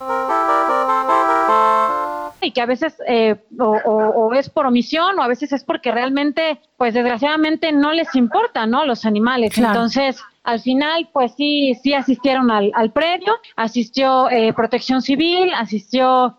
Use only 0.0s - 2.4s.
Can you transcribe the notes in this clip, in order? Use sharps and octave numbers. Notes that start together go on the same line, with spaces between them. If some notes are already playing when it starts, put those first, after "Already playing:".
Already playing: C4
A#4
E4 G4 A4
A#4 D5
C4 A#4 D5
A4 C5
E4 G4 A4 C5
A#4
A3 A4 C5
D4 F4